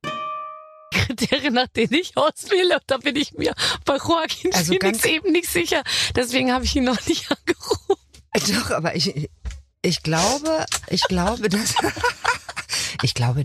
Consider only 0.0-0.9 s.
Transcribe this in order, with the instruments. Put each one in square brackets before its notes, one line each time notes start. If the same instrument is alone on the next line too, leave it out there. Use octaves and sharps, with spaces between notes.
[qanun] D5 D#5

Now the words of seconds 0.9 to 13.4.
Kriterien, nach denen ich auswähle. Und da bin ich mir bei Joaquin Also Phoenix eben nicht sicher. Deswegen habe ich ihn noch nicht angerufen. Doch, aber ich, ich glaube, ich glaube, dass, ich glaube,